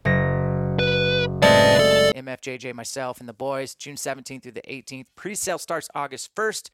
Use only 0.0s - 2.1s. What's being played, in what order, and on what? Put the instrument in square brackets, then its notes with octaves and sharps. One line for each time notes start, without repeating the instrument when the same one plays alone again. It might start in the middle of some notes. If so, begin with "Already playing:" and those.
[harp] F#1 A#6
[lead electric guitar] B4
[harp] G#3 A3 C4 [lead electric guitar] B4 A5 [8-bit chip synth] D5
[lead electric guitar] A4